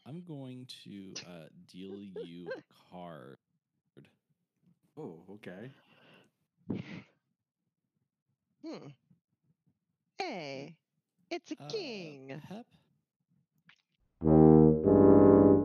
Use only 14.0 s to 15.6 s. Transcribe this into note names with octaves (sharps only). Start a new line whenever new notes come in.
D#2
A1 G2 G#3